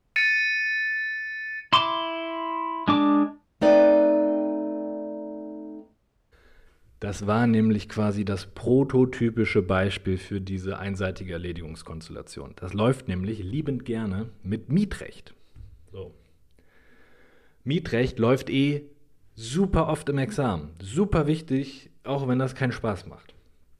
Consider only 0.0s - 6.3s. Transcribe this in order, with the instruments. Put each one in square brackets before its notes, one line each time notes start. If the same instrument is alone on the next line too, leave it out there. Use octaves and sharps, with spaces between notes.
[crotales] A6 C#7 D#7
[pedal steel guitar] E4 C6 D6
G#3 D4 D6
[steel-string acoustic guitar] A3 C4 D#4 B4 D5 G5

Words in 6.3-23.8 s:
Das war nämlich quasi das prototypische Beispiel für diese einseitige Erledigungskonstellation. Das läuft nämlich liebend gerne mit Mietrecht. So, Mietrecht läuft eh super oft im Examen. Super wichtig, auch wenn das keinen Spaß macht.